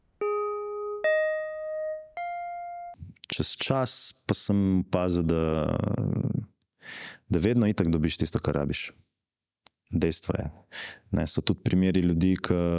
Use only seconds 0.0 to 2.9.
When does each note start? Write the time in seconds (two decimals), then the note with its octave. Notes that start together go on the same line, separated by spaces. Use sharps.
0.21 G#4
1.04 D#5
2.17 F5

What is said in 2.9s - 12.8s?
čez čas pa sem opazil, da, da vedno itak dobiš tisto, kar rabiš. Dejstvo je. Ne, so tudi primeri ljudi, ki